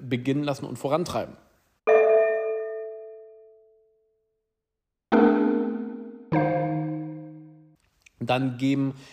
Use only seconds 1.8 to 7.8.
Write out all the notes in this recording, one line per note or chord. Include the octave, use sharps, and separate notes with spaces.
A4 E5
A3 B3 C4 D4 G#4 A#4
D#3 D#4 C5 F5